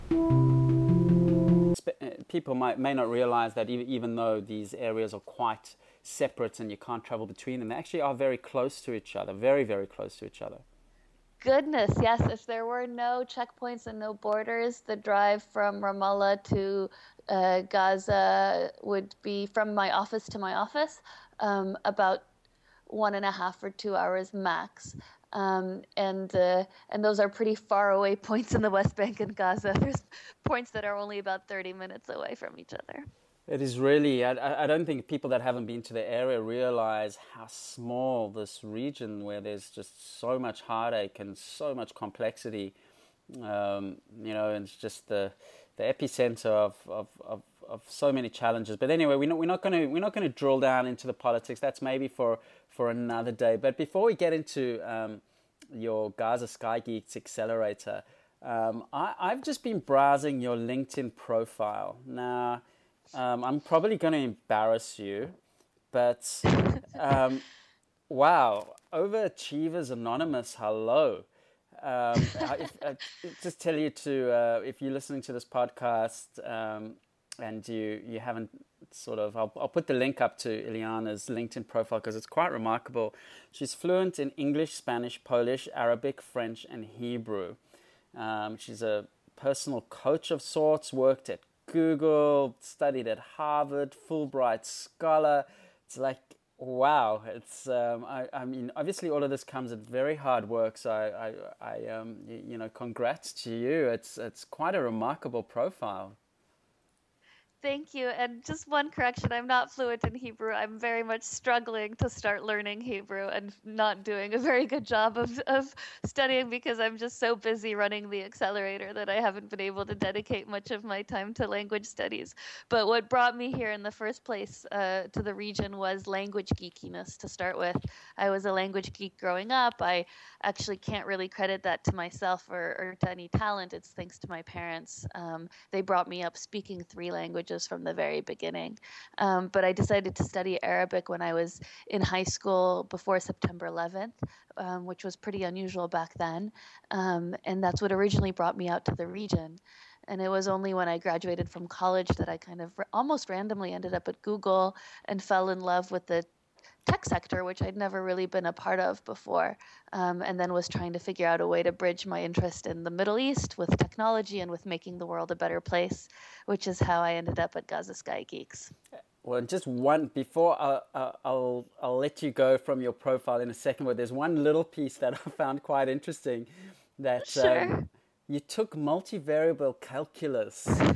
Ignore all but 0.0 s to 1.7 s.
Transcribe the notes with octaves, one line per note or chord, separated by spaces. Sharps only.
E4
C3
C3
E4
F3
F3
E4
F3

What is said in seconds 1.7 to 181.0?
people might, may not realize that even, even though these areas are quite separate and you can't travel between them, they actually are very close to each other, very, very close to each other goodness, yes. If there were no checkpoints and no borders, the drive from Ramallah to uh, Gaza would be from my office to my office um, about one and a half or two hours max. Um, and uh, and those are pretty far away points in the West Bank and Gaza. There's points that are only about 30 minutes away from each other. It is really, I, I don't think people that haven't been to the area realize how small this region, where there's just so much heartache and so much complexity, um, you know, and it's just the, the epicenter of, of, of, of so many challenges. But anyway, we're not, we're not going to we're not going to drill down into the politics. That's maybe for, for another day. But before we get into um, your Gaza Sky Geeks Accelerator, um, I, I've just been browsing your LinkedIn profile. Now, um, I'm probably going to embarrass you, but um, wow, Overachievers Anonymous, hello. Um, if, uh, just tell you to uh, if you're listening to this podcast um, and you you haven't sort of I'll, I'll put the link up to Iliana's LinkedIn profile because it's quite remarkable. She's fluent in English, Spanish, Polish, Arabic, French, and Hebrew. Um, she's a personal coach of sorts. Worked at Google, studied at Harvard, Fulbright scholar. It's like wow. It's um, I, I, mean, obviously, all of this comes at very hard work. So I, I, I um, you know, congrats to you. It's it's quite a remarkable profile. Thank you. And just one correction I'm not fluent in Hebrew. I'm very much struggling to start learning Hebrew and not doing a very good job of, of studying because I'm just so busy running the accelerator that I haven't been able to dedicate much of my time to language studies. But what brought me here in the first place uh, to the region was language geekiness to start with. I was a language geek growing up. I actually can't really credit that to myself or, or to any talent. It's thanks to my parents. Um, they brought me up speaking three languages languages from the very beginning. Um, but I decided to study Arabic when I was in high school before September 11th, um, which was pretty unusual back then. Um, and that's what originally brought me out to the region. And it was only when I graduated from college that I kind of almost randomly ended up at Google and fell in love with the tech sector, which I'd never really been a part of before, um, and then was trying to figure out a way to bridge my interest in the Middle East with technology and with making the world a better place, which is how I ended up at Gaza Sky Geeks. Well, just one before I'll, I'll, I'll let you go from your profile in a second, but there's one little piece that I found quite interesting that sure. um, you took multivariable calculus